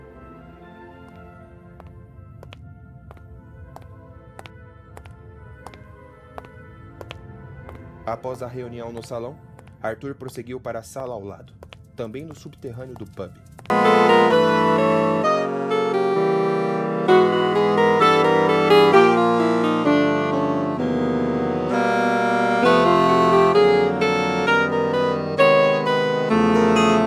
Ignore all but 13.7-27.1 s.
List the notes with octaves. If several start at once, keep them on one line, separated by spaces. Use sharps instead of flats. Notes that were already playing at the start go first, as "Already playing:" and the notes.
Already playing: A#2 F3 G#3 B3
A4
A#4
G2 E3 A3 B4
C#5
C#3 F#3 A#3 D#5
A4
G4
C#3 E3 G3 A#3
G#2 E3 G#3 B3 F#4
F#4
G#4
A#4
G2 E3 G3 B3 A4
A#4
A4
G#4
A#2 F3 A#3 G4
F4
E4
D#4
G2 D3 F3 A3 D4
C#4
E2 C3 D#3 F#3 A#3 B3
B2 G3 A#3
F2 C3 F3 A3 B3
F4
F#4
G4
F2 D3 F#3 A#3 G#4
A4
F#2 D#3 G3 B3 A#4
A#4
B4
C3 D#3 G#3 B3 C#5
B4
E2 C#3 F3 A3
A#4
G#4